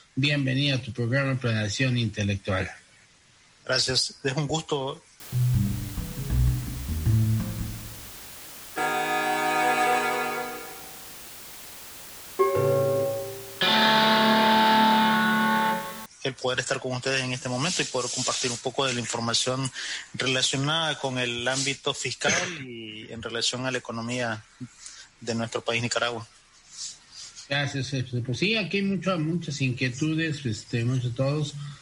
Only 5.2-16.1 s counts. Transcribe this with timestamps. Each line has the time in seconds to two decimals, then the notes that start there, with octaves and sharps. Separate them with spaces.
5.32 B2
5.54 G2
5.71 D4
5.97 E3
6.17 C#3
6.30 B1
6.47 D3
6.67 C#4
6.89 D#2
7.06 A2
7.40 F3
7.60 D#4
8.76 D#3 B3 F#4 G#4
12.39 G4 C#5 G5
12.55 A2 C#3 C4 B4
13.62 F#3 A3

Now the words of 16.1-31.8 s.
el poder estar con ustedes en este momento y poder compartir un poco de la información relacionada con el ámbito fiscal y en relación a la economía de nuestro país Nicaragua. Gracias. Pues sí, aquí hay mucho, muchas inquietudes, este, muchos todos.